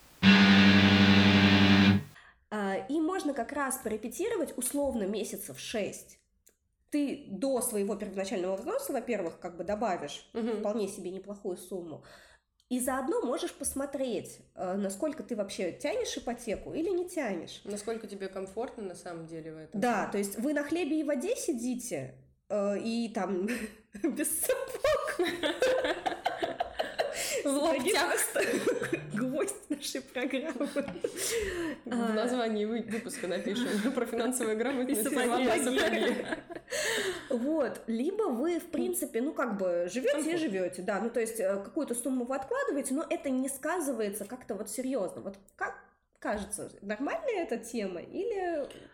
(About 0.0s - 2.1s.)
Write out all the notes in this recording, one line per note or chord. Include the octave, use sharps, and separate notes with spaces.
G2 G#3